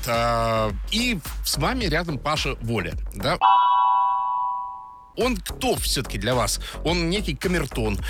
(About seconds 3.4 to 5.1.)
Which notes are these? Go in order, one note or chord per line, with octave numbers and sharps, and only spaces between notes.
G5 A5 B5 C#6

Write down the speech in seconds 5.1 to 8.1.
Он кто все-таки для вас? Он некий камертон?